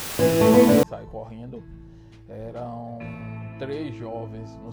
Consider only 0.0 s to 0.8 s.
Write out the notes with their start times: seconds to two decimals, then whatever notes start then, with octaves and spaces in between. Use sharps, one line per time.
0.19 E3
0.41 A3
0.54 B3
0.68 D3